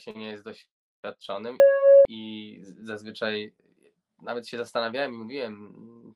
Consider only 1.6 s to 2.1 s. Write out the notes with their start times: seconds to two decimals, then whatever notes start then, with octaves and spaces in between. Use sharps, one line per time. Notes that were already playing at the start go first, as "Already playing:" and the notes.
Already playing: C#5